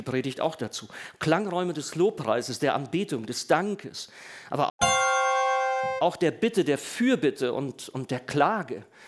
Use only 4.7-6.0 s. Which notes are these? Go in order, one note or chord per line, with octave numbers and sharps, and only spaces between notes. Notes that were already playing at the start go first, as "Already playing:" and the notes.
C5 F5 G5 C#6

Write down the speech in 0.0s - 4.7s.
die Predigt auch dazu. Klangräume des Lobpreises, der Anbetung, des Dankes, aber